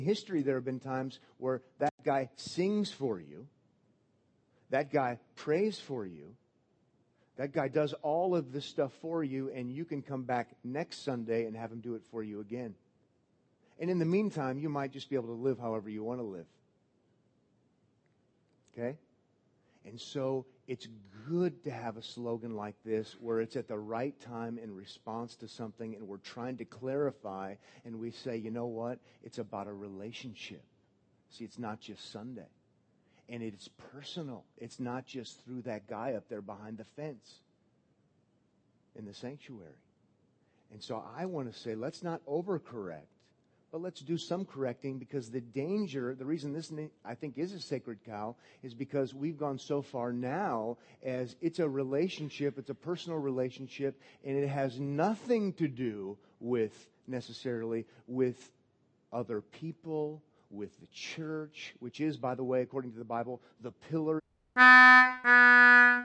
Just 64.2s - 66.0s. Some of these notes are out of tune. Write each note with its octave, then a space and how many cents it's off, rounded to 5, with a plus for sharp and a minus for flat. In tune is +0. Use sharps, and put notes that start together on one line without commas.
B3 +40
B3 -15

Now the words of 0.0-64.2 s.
history, there have been times where that guy sings for you. That guy prays for you. That guy does all of this stuff for you and you can come back next Sunday and have him do it for you again. And in the meantime, you might just be able to live however you want to live. Okay? And so it's good to have a slogan like this where it's at the right time in response to something and we're trying to clarify and we say, you know what? It's about a relationship. See, it's not just Sunday. And it's personal. It's not just through that guy up there behind the fence in the sanctuary. And so I want to say, let's not overcorrect but let's do some correcting because the danger, the reason this I think is a sacred cow is because we've gone so far now as it's a relationship, it's a personal relationship, and it has nothing to do with necessarily with other people, with the church, which is, by the way, according to the Bible, the pillar